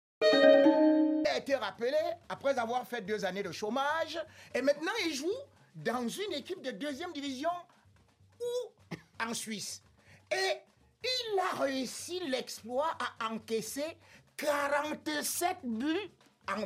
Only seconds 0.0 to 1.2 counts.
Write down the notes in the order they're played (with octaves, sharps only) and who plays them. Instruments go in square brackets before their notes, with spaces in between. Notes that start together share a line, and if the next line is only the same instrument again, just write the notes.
[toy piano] A4 [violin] D#5
[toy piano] C#4 C#5
C#4 C#5
C#4 C#5
D#4 D#5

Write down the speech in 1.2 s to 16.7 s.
a été rappelé après avoir fait deux années de chômage et maintenant il joue dans une équipe de deuxième division ou en Suisse. Et il a réussi l'exploit à encaisser 47 buts en